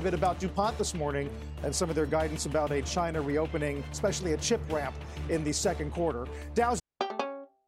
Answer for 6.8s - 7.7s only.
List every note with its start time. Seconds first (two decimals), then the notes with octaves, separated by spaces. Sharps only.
7.01 G4
7.10 A3
7.19 C#4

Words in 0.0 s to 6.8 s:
a bit about DuPont this morning and some of their guidance about a China reopening, especially a chip ramp in the second quarter. Dow's